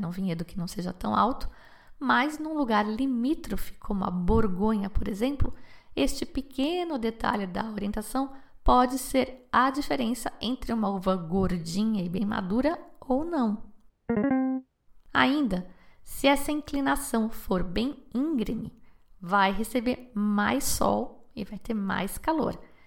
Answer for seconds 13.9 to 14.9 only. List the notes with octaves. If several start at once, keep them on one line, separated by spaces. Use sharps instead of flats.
A#3
G#3
C#4
C4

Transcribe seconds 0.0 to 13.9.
num vinhedo que não seja tão alto, mas num lugar limítrofe, como a Borgonha, por exemplo, este pequeno detalhe da orientação pode ser a diferença entre uma uva gordinha e bem madura ou não.